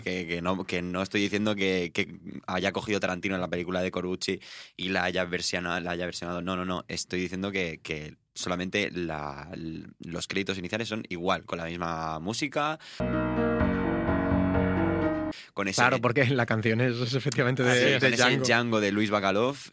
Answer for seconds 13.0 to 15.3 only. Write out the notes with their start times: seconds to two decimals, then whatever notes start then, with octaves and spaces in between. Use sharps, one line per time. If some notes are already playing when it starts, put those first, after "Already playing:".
Already playing: B1 B2 A#3
13.13 D#4
13.36 A#3
13.60 F#1
13.84 E3
14.07 F#2
14.30 F#1
14.54 F#1
14.77 E3
15.02 D#4